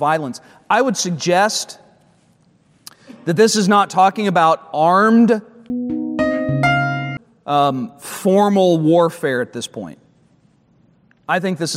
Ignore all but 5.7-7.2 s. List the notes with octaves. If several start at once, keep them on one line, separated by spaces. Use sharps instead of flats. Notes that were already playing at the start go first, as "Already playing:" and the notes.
Already playing: B3
D#4
C4 D#5
C#3
F5
C#3